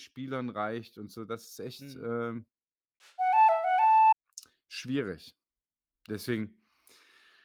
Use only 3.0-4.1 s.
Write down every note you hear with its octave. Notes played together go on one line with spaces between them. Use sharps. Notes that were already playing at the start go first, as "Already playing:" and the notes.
F#5
A5
E5
F#5
A5